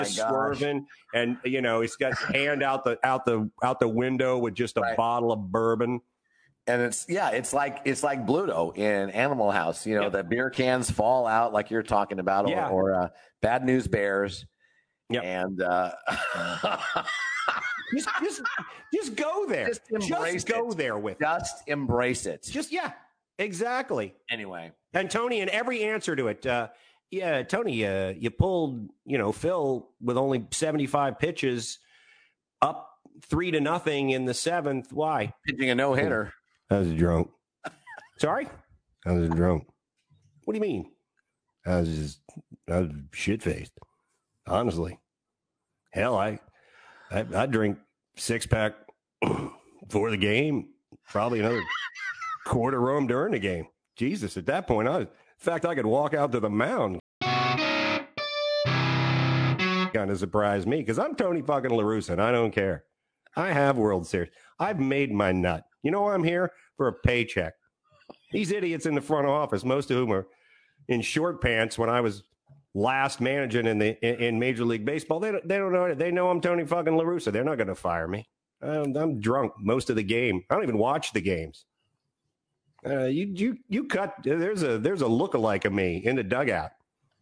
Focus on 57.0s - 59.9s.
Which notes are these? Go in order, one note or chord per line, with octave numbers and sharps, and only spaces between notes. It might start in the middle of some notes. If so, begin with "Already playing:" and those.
C3 F#4
C#4 D#4
D5
C3 E3
F#3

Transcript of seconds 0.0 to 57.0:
just gosh. swerving, and you know, he's got his hand out the out the out the window with just a right. bottle of bourbon. And it's yeah, it's like it's like Bluto in Animal House. You know, the beer cans fall out like you're talking about, or, yeah. or uh, Bad News Bears. Yeah, and uh, just, just, just go there. Just embrace just go it. there with. Just embrace it. Just yeah, exactly. Anyway, and Tony, and every answer to it. Uh, yeah, Tony, uh, you pulled you know Phil with only seventy five pitches, up three to nothing in the seventh. Why pitching a no hitter? I was drunk. Sorry, I was drunk. What do you mean? I was just I was shit faced. Honestly, hell, I I, I drink six pack for the game, probably another quarter rum during the game. Jesus, at that point, I was, in fact, I could walk out to the mound